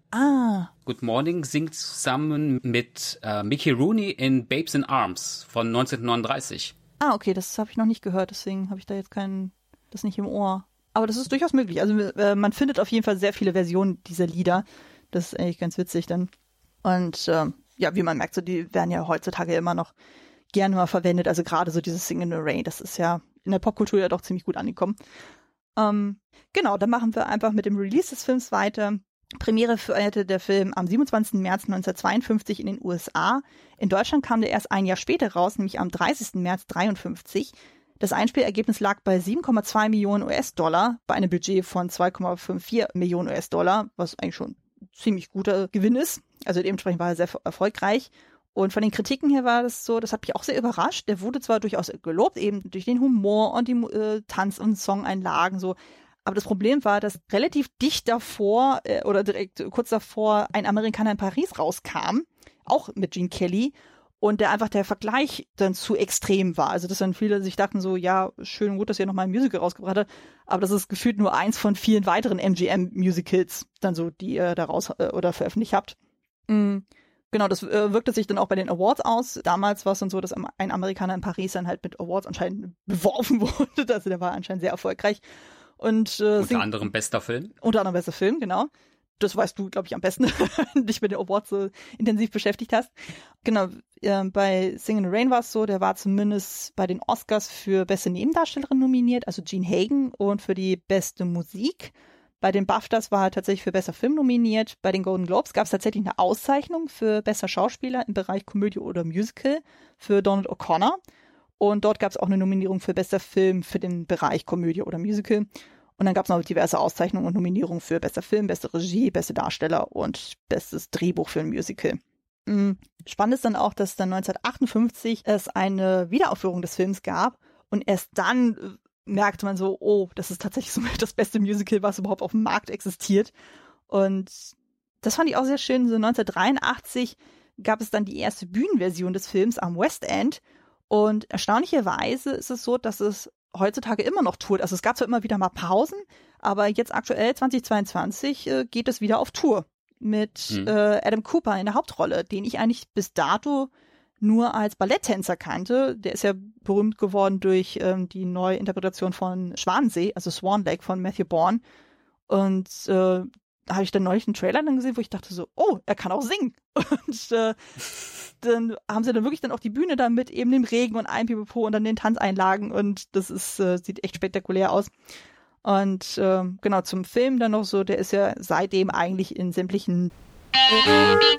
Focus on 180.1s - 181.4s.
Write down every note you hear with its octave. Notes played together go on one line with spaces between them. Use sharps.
C4 G5
A3 C6
G2 D4 G#4
A#4
D4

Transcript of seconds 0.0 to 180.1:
Ah. Good Morning singt zusammen mit äh, Mickey Rooney in Babes in Arms von 1939. Ah, okay, das habe ich noch nicht gehört, deswegen habe ich da jetzt keinen, das nicht im Ohr. Aber das ist durchaus möglich. Also äh, man findet auf jeden Fall sehr viele Versionen dieser Lieder. Das ist eigentlich ganz witzig dann. Und äh, ja, wie man merkt, so die werden ja heutzutage immer noch gerne mal verwendet. Also gerade so dieses Sing in the Rain, das ist ja in der Popkultur ja doch ziemlich gut angekommen. Ähm, genau, dann machen wir einfach mit dem Release des Films weiter. Premiere feierte der Film am 27. März 1952 in den USA. In Deutschland kam der erst ein Jahr später raus, nämlich am 30. März 53. Das Einspielergebnis lag bei 7,2 Millionen US-Dollar bei einem Budget von 2,54 Millionen US-Dollar, was eigentlich schon ziemlich guter Gewinn ist. Also dementsprechend war er sehr erfolgreich. Und von den Kritiken her war das so, das hat mich auch sehr überrascht. Der wurde zwar durchaus gelobt, eben durch den Humor und die äh, Tanz- und Songeinlagen so, aber das Problem war, dass relativ dicht davor äh, oder direkt kurz davor ein Amerikaner in Paris rauskam, auch mit Gene Kelly. Und der einfach der Vergleich dann zu extrem war. Also dass dann viele sich dachten so, ja, schön und gut, dass ihr nochmal ein Musical rausgebracht hat, aber das ist gefühlt nur eins von vielen weiteren MGM-Musicals, dann so, die ihr da raus äh, oder veröffentlicht habt. Mhm. Genau, das äh, wirkte sich dann auch bei den Awards aus. Damals war es dann so, dass ein Amerikaner in Paris dann halt mit Awards anscheinend beworfen wurde. Also der war anscheinend sehr erfolgreich. Und, äh, unter anderem bester Film. Unter anderem bester Film, genau. Das weißt du, glaube ich, am besten, wenn du dich mit den Awards so intensiv beschäftigt hast. Genau, äh, bei Singing in the Rain war es so, der war zumindest bei den Oscars für beste Nebendarstellerin nominiert, also Gene Hagen, und für die beste Musik. Bei den BAFTAs war er tatsächlich für besser Film nominiert. Bei den Golden Globes gab es tatsächlich eine Auszeichnung für besser Schauspieler im Bereich Komödie oder Musical für Donald O'Connor. Und dort gab es auch eine Nominierung für bester Film für den Bereich Komödie oder Musical. Und dann gab es noch diverse Auszeichnungen und Nominierungen für bester Film, beste Regie, beste Darsteller und bestes Drehbuch für ein Musical. Mhm. Spannend ist dann auch, dass dann 1958 es eine Wiederaufführung des Films gab und erst dann merkte man so, oh, das ist tatsächlich so das beste Musical, was überhaupt auf dem Markt existiert. Und das fand ich auch sehr schön. So 1983 gab es dann die erste Bühnenversion des Films am West End und erstaunlicherweise ist es so, dass es heutzutage immer noch tourt. Also es gab zwar immer wieder mal Pausen, aber jetzt aktuell 2022 äh, geht es wieder auf Tour mit mhm. äh, Adam Cooper in der Hauptrolle, den ich eigentlich bis dato nur als Balletttänzer kannte. Der ist ja berühmt geworden durch ähm, die neue Interpretation von Schwanensee, also Swan Lake von Matthew Bourne. Und äh, da habe ich dann neulich einen Trailer dann gesehen, wo ich dachte so, oh, er kann auch singen. Und äh, dann haben sie dann wirklich dann auch die Bühne da mit eben dem Regen und ein Pipapo und dann den Tanzeinlagen und das ist, äh, sieht echt spektakulär aus. Und äh, genau, zum Film dann noch so, der ist ja seitdem eigentlich in sämtlichen